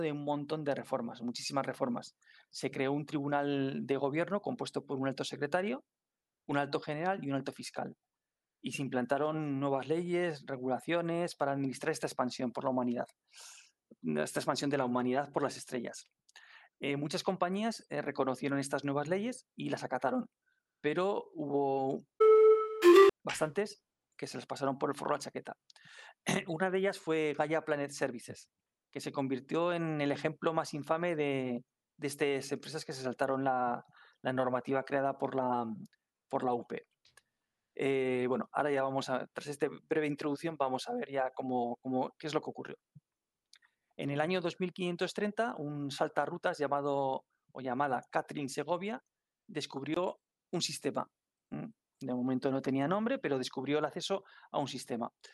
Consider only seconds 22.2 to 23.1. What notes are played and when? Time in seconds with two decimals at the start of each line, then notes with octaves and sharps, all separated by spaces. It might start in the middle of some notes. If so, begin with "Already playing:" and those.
Already playing: A4
22.83 F4
22.94 G4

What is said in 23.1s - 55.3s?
bastantes que se las pasaron por el forro de la chaqueta. Una de ellas fue Gaia Planet Services, que se convirtió en el ejemplo más infame de, estas empresas que se saltaron la, la normativa creada por la, por la UP. Eh, bueno, ahora ya vamos a, tras esta breve introducción, vamos a ver ya cómo, cómo- qué es lo que ocurrió. En el año 2530, un saltarrutas llamado o llamada Catherine Segovia descubrió un sistema. Mm, De momento no tenía nombre, pero descubrió el acceso a un sistema